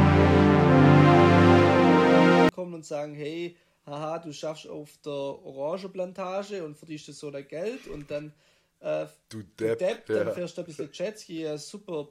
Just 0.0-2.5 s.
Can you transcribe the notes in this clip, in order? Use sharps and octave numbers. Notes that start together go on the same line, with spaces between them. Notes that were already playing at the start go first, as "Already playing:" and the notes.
Already playing: F2 D3 G3
G2 D3 F3 C4 F4
F3 C4 D#4 A#4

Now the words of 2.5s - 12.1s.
kommen und sagen, hey, haha, du schaffst auf der Orangenplantage und verdienst so dein Geld und dann äh, du Depp, Depp dann ja. fährst du ein bisschen Jetski, ja super,